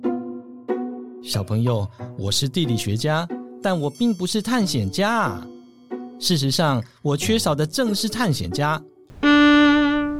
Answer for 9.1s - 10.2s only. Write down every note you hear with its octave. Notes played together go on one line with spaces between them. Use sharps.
D4